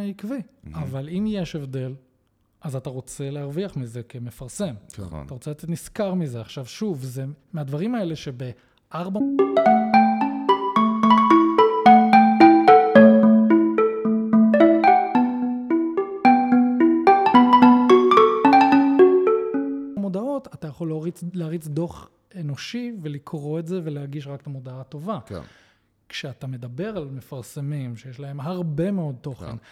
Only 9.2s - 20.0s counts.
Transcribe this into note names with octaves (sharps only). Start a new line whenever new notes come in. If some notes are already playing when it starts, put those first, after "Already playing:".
Already playing: C#4
G4
E5
A3 F#5
A3 G5
C#4 A5
G4 B5
A3 C#6
A3 C#6
B5
C#6
E4 C#6
A4 B5
A3 F#5
A3 G5
E4 G5
A4 F#5
A3 C#5
A3
E4
A4
A3
A3
D5
E4 E5
G5
G4 F#5
B3 A5
B3
E4
G4
B3 G5
B3
E4
G4 G5
A5
B3 B5
B5
B3 A5
F#4 C#6
D6
A4 C#6
C#4 A5
G5
A5
C#4 A5
F#4
A4
C#4